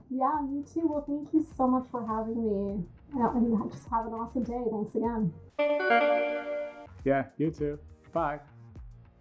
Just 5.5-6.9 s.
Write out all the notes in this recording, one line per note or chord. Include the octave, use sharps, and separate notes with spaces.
D4
D4
F#4
A#3
D4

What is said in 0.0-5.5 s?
Yeah, me too. Well, thank you so much for having me. And just have an awesome day. Thanks again.